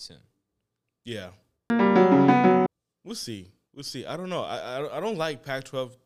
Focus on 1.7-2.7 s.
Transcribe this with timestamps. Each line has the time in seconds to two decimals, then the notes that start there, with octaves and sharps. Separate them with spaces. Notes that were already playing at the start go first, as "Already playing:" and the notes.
Already playing: A#3
1.79 G3
1.96 F#3
2.11 C#3
2.28 B3
2.44 F#3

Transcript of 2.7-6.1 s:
we'll see. We'll see. I don't know. I I, I don't like Pac-12